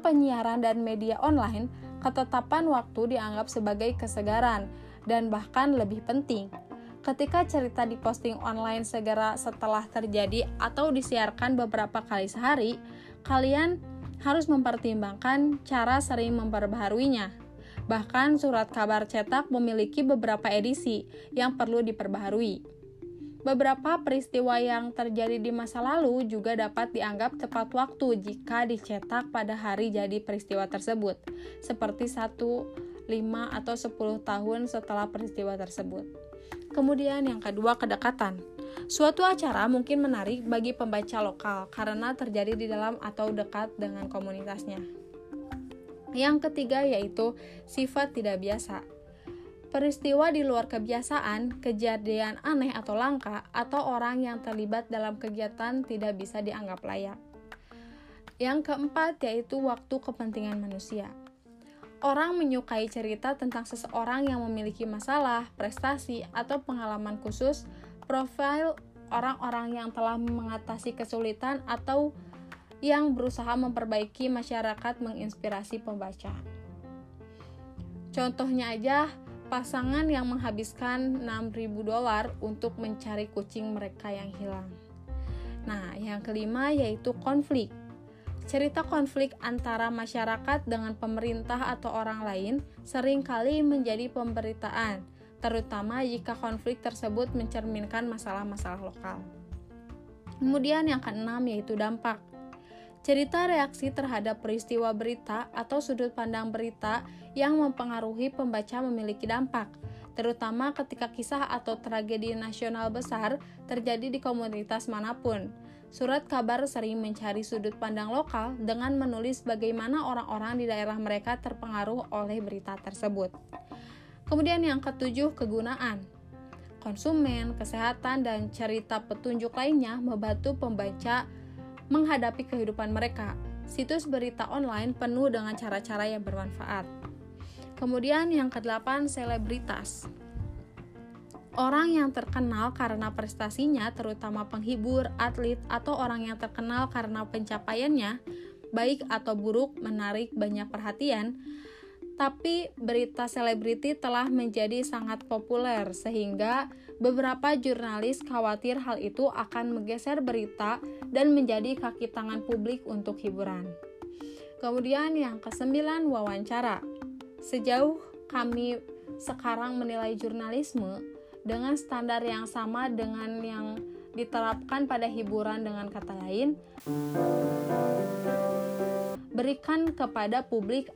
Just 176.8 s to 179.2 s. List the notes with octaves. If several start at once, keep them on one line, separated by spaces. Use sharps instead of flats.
D3
F3 B3 D4 F4
D3
F3 B3 D4 F4
G3
C4 G4 D5
G3
C4 G4 D5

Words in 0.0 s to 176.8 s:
penyiaran dan media online, ketetapan waktu dianggap sebagai kesegaran dan bahkan lebih penting. Ketika cerita diposting online segera setelah terjadi atau disiarkan beberapa kali sehari, kalian harus mempertimbangkan cara sering memperbaharuinya. Bahkan surat kabar cetak memiliki beberapa edisi yang perlu diperbaharui. Beberapa peristiwa yang terjadi di masa lalu juga dapat dianggap tepat waktu jika dicetak pada hari jadi peristiwa tersebut, seperti 1, 5, atau 10 tahun setelah peristiwa tersebut. Kemudian yang kedua, kedekatan. Suatu acara mungkin menarik bagi pembaca lokal karena terjadi di dalam atau dekat dengan komunitasnya. Yang ketiga yaitu sifat tidak biasa Peristiwa di luar kebiasaan, kejadian aneh atau langka, atau orang yang terlibat dalam kegiatan tidak bisa dianggap layak. Yang keempat yaitu waktu kepentingan manusia. Orang menyukai cerita tentang seseorang yang memiliki masalah, prestasi, atau pengalaman khusus, profil orang-orang yang telah mengatasi kesulitan atau yang berusaha memperbaiki masyarakat menginspirasi pembaca. Contohnya aja, pasangan yang menghabiskan 6.000 dolar untuk mencari kucing mereka yang hilang. Nah, yang kelima yaitu konflik. Cerita konflik antara masyarakat dengan pemerintah atau orang lain sering kali menjadi pemberitaan, terutama jika konflik tersebut mencerminkan masalah-masalah lokal. Kemudian yang keenam yaitu dampak. Cerita reaksi terhadap peristiwa berita atau sudut pandang berita yang mempengaruhi pembaca memiliki dampak, terutama ketika kisah atau tragedi nasional besar terjadi di komunitas mana pun. Surat kabar sering mencari sudut pandang lokal dengan menulis bagaimana orang-orang di daerah mereka terpengaruh oleh berita tersebut. Kemudian yang ketujuh, kegunaan. Konsumen, kesehatan, dan cerita petunjuk lainnya membantu pembaca menghadapi kehidupan mereka. Situs berita online penuh dengan cara-cara yang bermanfaat. Kemudian yang kedelapan, selebritas. Orang yang terkenal karena prestasinya, terutama penghibur, atlet, atau orang yang terkenal karena pencapaiannya, baik atau buruk, menarik banyak perhatian, tapi berita selebriti telah menjadi sangat populer sehingga beberapa jurnalis khawatir hal itu akan menggeser berita dan menjadi kaki tangan publik untuk hiburan. Kemudian yang kesembilan wawancara. Sejauh kami sekarang menilai jurnalisme dengan standar yang sama dengan yang diterapkan pada hiburan dengan kata lain,